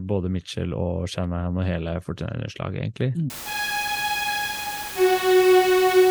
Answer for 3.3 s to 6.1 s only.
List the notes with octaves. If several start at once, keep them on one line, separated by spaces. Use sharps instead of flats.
G#5
F#4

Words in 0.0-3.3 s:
både Mitchell og Shanahan og hele Fortinaner-slaget, egentlig.